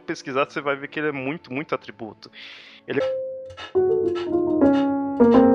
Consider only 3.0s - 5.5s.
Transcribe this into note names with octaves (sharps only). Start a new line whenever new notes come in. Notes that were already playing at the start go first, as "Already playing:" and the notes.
Already playing: C5
F#4
A4
F4
D#4
F4
D#4
C#4
A#3
C4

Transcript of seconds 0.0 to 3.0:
pesquisar, você vai ver que ele é muito, muito atributo. Ele